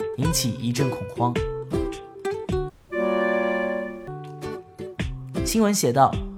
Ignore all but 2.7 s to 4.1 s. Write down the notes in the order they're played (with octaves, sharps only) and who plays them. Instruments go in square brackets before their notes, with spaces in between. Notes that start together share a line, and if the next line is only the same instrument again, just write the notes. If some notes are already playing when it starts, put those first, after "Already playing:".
[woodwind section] G3 A#3 F4 F#4 C#5 D5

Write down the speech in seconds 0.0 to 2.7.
引起一阵恐慌。